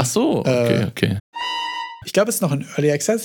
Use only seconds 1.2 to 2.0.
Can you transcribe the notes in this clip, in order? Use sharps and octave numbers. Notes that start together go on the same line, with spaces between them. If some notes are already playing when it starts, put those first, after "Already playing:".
A#5 B5